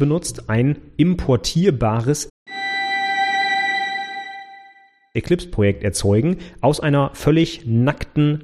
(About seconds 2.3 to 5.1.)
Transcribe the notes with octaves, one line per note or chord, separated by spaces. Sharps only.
G5 B6